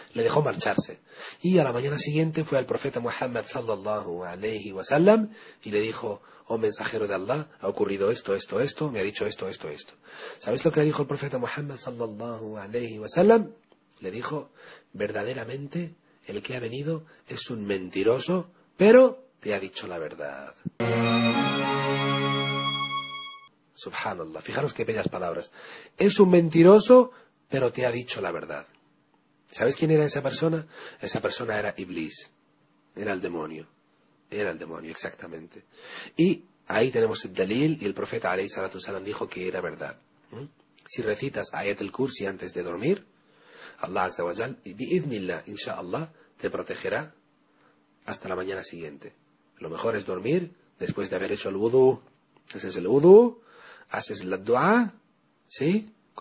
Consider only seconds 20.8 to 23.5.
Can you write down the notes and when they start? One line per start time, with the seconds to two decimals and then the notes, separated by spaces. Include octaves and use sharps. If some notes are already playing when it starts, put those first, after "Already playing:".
Already playing: A#2 F#3 A#3
21.02 D#6
21.33 C#3 G#3 C#4 G#5
21.62 A#5
21.91 C#6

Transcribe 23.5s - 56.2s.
Subhanallah. Fijaros qué bellas palabras. Es un mentiroso, pero te ha dicho la verdad. ¿Sabes quién era esa persona? Esa persona era Iblis. Era el demonio. Era el demonio, exactamente. Y ahí tenemos el Dalil y el profeta alayhi salam dijo que era verdad. ¿Mm? Si recitas Ayat al-Kursi antes de dormir, Allah azza wa jal, bi'idnillah, inshallah, te protegerá hasta la mañana siguiente. Lo mejor es dormir Después de haber hecho el wudu, haces el wudu, haces la dua, ¿sí?